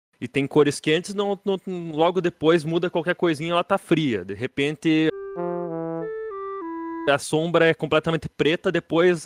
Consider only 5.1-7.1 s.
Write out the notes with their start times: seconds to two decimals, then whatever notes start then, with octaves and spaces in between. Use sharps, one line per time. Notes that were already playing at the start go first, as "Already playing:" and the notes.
Already playing: G4
5.36 F3
5.68 E3
6.00 A4
6.30 G4
6.61 E4